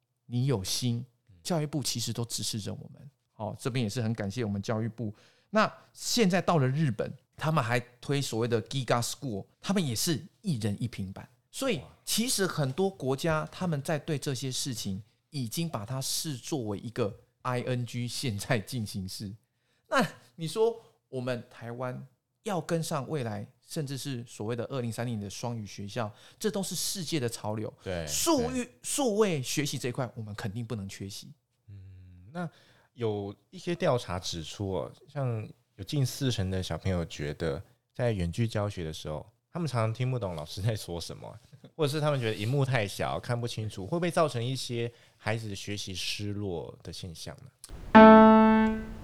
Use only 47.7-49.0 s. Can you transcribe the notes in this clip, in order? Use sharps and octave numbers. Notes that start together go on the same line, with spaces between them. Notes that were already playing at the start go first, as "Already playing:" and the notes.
A3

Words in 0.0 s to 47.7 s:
你有心，教育部其实都支持着我们。好，这边也是很感谢我们教育部。那现在到了日本，他们还推所谓的 Giga School，他们也是一人一平板。所以其实很多国家他们在对这些事情已经把它视作为一个 ing 现在进行式。那你说我们台湾要跟上未来，甚至是所谓的二零三零的双语学校，这都是世界的潮流。对，数域数位学习这一块，我们肯定不能缺席。嗯，那。有一些调查指出，哦，像有近四成的小朋友觉得，在远距教学的时候，他们常常听不懂老师在说什么，或者是他们觉得荧幕太小看不清楚，会不会造成一些孩子学习失落的现象呢？